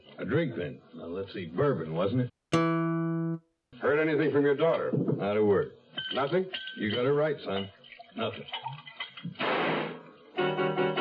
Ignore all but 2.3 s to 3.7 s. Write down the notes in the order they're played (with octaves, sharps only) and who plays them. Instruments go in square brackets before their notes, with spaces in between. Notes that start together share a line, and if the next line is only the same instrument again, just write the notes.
[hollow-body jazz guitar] E3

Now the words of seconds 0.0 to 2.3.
A drink then. Now let's see. Bourbon, wasn't it?